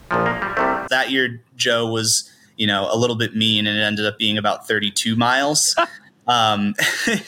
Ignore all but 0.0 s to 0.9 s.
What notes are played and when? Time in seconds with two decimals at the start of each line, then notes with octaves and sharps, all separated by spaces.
0.11 A#1 A#2 F3
0.26 A#3
0.42 G3
0.57 C2 C3 G3 A3